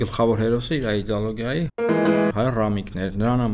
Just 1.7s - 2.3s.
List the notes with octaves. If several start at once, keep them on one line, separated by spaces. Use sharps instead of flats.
A#3
E3 G#3
E3 G#3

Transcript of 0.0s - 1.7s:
գլխավոր հերոսը իր իդեոլոգիայի